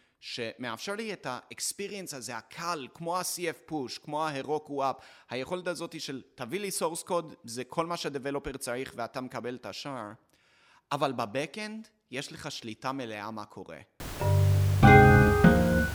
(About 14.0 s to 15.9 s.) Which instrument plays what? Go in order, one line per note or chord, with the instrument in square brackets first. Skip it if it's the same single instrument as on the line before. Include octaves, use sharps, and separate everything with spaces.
[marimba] G2 D3
[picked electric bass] F#1 G#2 [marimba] D2 [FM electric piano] C3 G5 F#6 [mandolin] G4 G#4
[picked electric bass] D#2 F3 A#3 [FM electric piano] F#6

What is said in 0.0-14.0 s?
שמאפשר לי את האקספיריאנס הזה הקל, כמו ה-CF push, כמו ה-Heroku up, היכולת הזאת של תביא לי source code, זה כל מה שה developer צריך ואתה מקבל את השאר, אבל ב backend יש לך שליטה מלאה מה קורה.